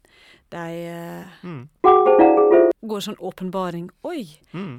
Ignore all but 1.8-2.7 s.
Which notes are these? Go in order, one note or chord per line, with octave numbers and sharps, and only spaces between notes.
F#4 G#4 F#5 G5 D6
G4 G#4 C5 G5 A5
D4 E4 D5 F5 F#5 A#5
G#4
F4 G4 A4 C5 E5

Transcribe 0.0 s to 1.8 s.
de eh, Mm.